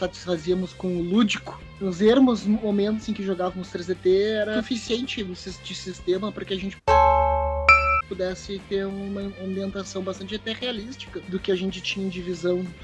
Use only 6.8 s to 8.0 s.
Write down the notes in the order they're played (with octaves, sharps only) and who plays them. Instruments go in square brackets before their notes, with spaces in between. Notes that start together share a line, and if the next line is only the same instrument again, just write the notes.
[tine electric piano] D2 C#5 [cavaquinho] A4 C5 G#5
[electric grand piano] E6 D7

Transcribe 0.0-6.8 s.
satisfazíamos com o lúdico. Nos ermos momentos em que jogávamos 3DT era suficiente de sistema para que a gente